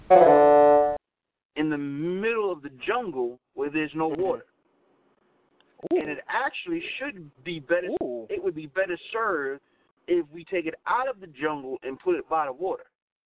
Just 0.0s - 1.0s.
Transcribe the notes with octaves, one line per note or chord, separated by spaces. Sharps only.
F#3
F3
E3
D3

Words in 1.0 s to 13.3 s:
in the middle of the jungle where there's no Mhm. water, and it actually should be better. Ooh. It would be better served if we take it out of the jungle and put it by the water.